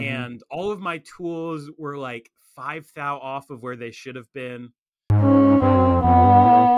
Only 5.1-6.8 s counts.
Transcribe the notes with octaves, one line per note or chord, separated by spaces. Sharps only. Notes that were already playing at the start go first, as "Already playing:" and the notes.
Already playing: G#2
C#4
G2 C4
F#2
F2
F2 B3
G2
A2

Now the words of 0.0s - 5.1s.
and all of my tools were like five thou off of where they should have been